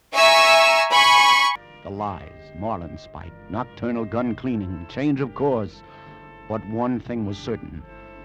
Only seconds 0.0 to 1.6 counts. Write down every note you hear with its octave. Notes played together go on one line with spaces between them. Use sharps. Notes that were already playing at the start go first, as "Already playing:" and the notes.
E5 G#5 A#5 C#6 E6
G#5 B5 C#6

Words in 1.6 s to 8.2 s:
The lies, marlin spike, nocturnal gun cleaning, change of course. But one thing was certain.